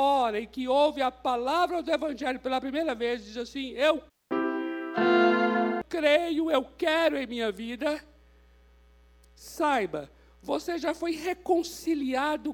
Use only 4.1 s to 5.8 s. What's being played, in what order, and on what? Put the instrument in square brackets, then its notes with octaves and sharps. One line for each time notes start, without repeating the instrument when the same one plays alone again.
[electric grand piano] C4 E4 G4
[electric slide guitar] A3 B3 [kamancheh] F4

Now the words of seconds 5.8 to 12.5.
creio, eu quero em minha vida, saiba, você já foi reconciliado